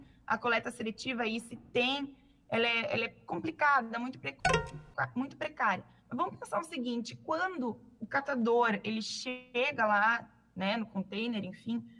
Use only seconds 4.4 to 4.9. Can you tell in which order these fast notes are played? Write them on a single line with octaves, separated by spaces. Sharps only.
F#5 C5 A#4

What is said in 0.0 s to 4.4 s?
a coleta seletiva e se tem, ela é, ela é complicada, muito,